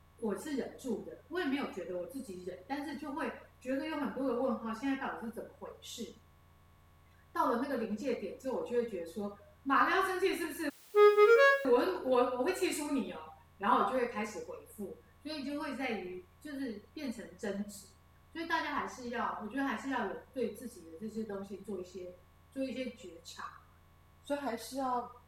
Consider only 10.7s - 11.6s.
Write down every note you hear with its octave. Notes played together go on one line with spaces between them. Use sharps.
G#4
G#4
A#4
C#5